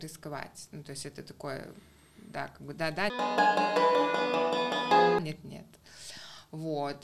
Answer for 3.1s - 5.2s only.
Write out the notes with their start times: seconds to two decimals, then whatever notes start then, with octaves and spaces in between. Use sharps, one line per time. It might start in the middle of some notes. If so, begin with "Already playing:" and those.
Already playing: B3
3.19 G#3
3.38 G#3 G#5
3.57 G#3
3.76 E3 B4
3.95 D4
4.14 B3
4.34 E3
4.53 B3
4.72 B3
4.91 F3 G#4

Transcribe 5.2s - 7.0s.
нет-нет. Вот,